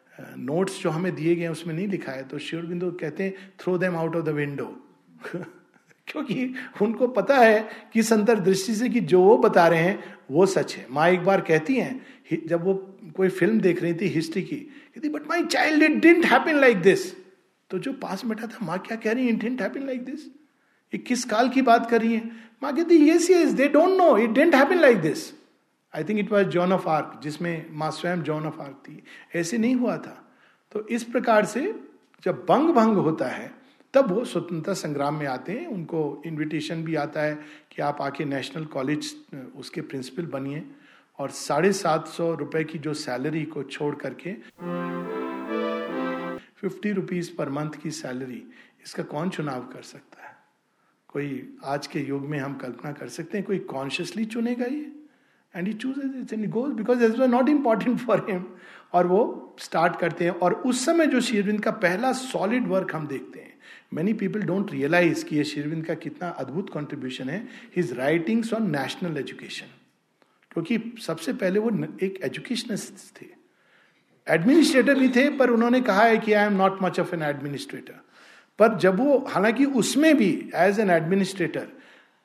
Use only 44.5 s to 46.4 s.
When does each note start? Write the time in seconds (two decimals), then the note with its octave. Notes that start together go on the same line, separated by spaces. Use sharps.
44.60 F3 C4 G4
45.02 G3 C4 E4 A4
45.44 A3 E4 B4 D5
45.86 F3 C4 E4 G4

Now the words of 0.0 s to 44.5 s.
नोट्स जो हमें दिए गए उसमें नहीं लिखा है। तो श्योर बिंदु कहते हैं throw them out of the window क्योंकि उनको पता है कि संतर दृष्टि से कि जो वो बता रहे हैं, वो सच है। माँ एक बार कहती हैं जब वो कोई फ़िल्म देख रही थी हिस्ट्री की, कहती but my child it didn't happen like this तो जो पास बैठा था, माँ क्या कह रही है it didn't happen like this ये किस काल की बात कर रही है? माँ कहती yes yes they don't know it didn't happen like this I think it was Joan of Arc जिसमें माँ स्वयं जॉन ऑफ़ आर्क थी। ऐसे नहीं हुआ था। तो इस प्रकार से जब बंग भंग होता है तब वो स्वतंत्रता संग्राम में आते हैं। उनको इनविटेशन भी आता है कि आप आके नेशनल कॉलेज उसके प्रिंसिपल बनिए। और साढ़े सात सौ रुपए की जो सैलरी को छोड़ करके